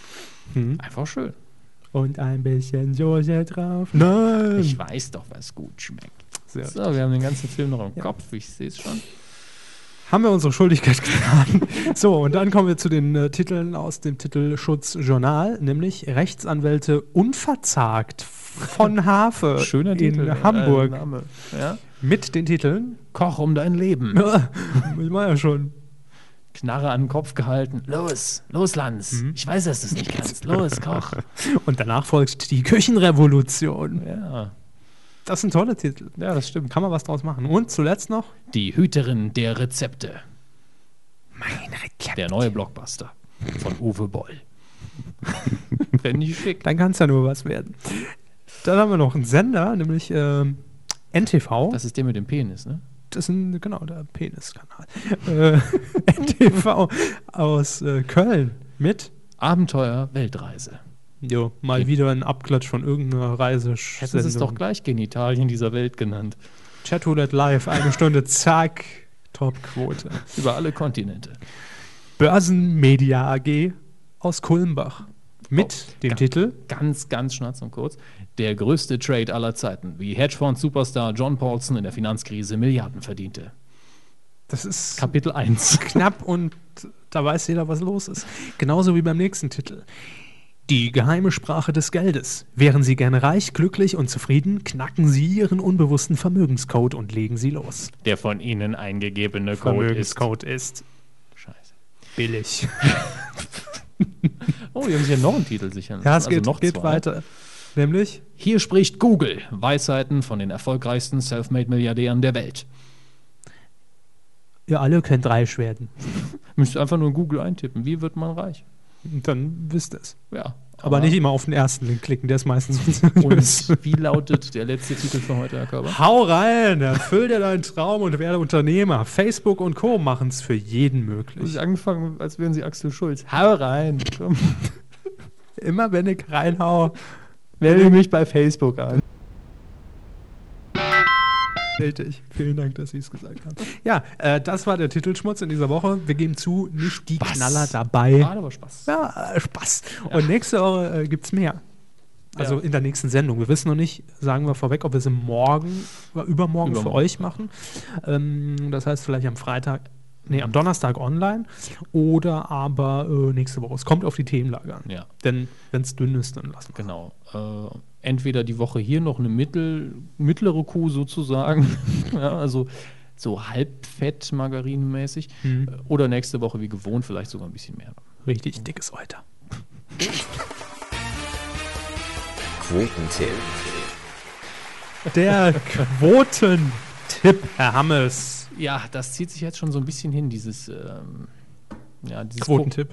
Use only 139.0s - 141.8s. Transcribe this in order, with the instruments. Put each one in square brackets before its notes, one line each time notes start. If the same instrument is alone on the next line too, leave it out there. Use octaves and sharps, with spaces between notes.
[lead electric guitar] F#4 D5
[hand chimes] E6 G6 B6
[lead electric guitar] C6
F5